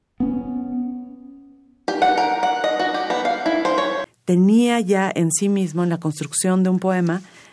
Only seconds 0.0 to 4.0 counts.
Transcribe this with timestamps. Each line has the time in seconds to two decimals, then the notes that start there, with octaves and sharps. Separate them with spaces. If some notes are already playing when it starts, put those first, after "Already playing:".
0.20 B3 C#4
1.88 G4
2.02 F#5
2.17 A#4
2.43 F#5
2.64 D#5
2.80 F#4
2.94 G4
3.10 B3
3.25 F5
3.46 E4
3.65 C5
3.78 C#5